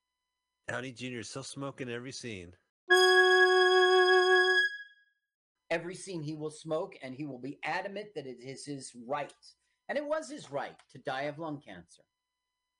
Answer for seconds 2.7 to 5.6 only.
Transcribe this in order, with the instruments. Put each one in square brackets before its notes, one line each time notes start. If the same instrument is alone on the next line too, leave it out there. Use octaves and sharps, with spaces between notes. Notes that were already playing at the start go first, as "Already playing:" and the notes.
[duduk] F#4 [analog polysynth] G#6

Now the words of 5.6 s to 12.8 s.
Every scene he will smoke, and he will be adamant that it is his right. And it was his right to die of lung cancer.